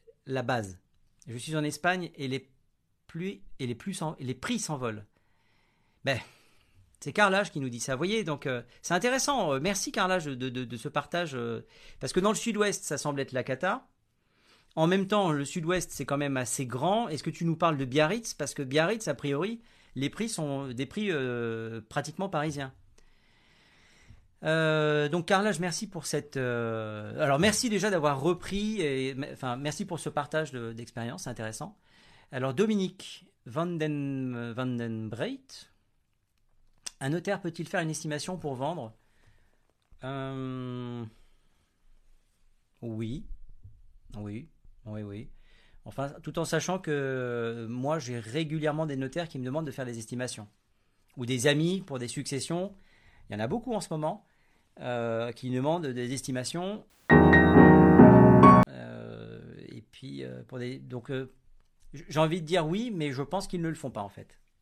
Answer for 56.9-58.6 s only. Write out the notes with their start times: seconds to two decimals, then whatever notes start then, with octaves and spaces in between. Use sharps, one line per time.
57.10 E2 D#3 F#3 A#6
57.33 A#6
57.54 E2 D#3 F#3
57.98 C#2 B2 F#3
58.43 B2 F#3 C#6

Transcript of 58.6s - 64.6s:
Euh, et puis, euh, pour des, donc, j'ai envie de dire oui, mais je pense qu'ils ne le font pas en fait.